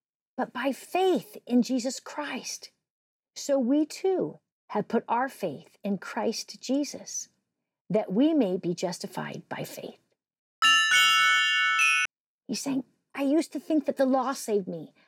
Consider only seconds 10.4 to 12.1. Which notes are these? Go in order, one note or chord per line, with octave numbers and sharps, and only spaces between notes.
E6 A6 F7
F#6 C#7 G7
D#7 E7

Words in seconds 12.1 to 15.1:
He's saying, I used to think that the law saved me.